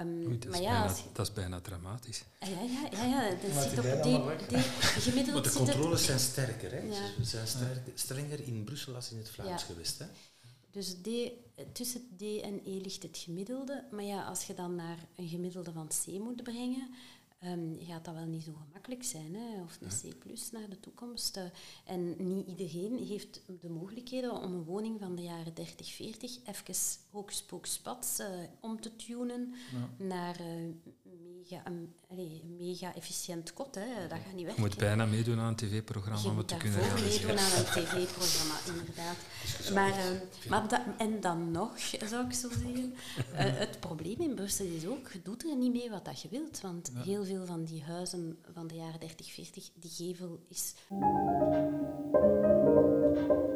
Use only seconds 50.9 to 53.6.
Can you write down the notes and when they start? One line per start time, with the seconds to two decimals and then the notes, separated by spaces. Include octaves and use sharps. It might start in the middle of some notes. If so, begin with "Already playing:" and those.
Already playing: G3 G5
50.99 D3 G#5
51.15 G5
51.27 F5
51.40 D3 D#5
51.81 D4
52.14 C5
52.22 G#3 D5
52.43 D#5
52.49 D5
52.62 D3 A#4
52.76 C5
53.02 D4 D5
53.30 C5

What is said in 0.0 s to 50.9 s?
Um, Oei, dat, maar is ja, bijna, dat is bijna dramatisch. Ja, ja, ja, ja dat zit op de, gemiddeld maar de controles zijn sterker, hè? Ja. Ze zijn sterker, strenger in Brussel als in het Vlaams geweest. Hè? Dus D, tussen D en E ligt het gemiddelde. Maar ja, als je dan naar een gemiddelde van C moet brengen, um, gaat dat wel niet zo gemakkelijk zijn. Hè? Of een C plus naar de toekomst. Uh, en niet iedereen heeft de mogelijkheden om een woning van de jaren 30, 40 even hoogspookspat uh, om te tunen ja. naar uh, mega, um, mega efficiënt kot. Hè? Dat gaat niet weg. Je moet bijna meedoen aan een tv-programma om het te kunnen realiseren. meedoen aan een tv-programma, inderdaad. Maar, uh, maar da, en dan nog, zou ik zo zeggen, het probleem in Brussel is ook, je doet er niet mee wat dat je wilt. Want ja. heel veel van die huizen van de jaren 30, 40, die gevel is